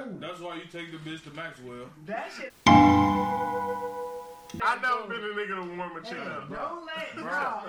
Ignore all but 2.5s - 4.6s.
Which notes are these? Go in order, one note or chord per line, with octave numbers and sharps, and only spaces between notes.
G3 D4 B4 F5 G5 G#5 C6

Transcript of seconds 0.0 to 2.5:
Cool. That's why you take the bitch to Maxwell. That shit.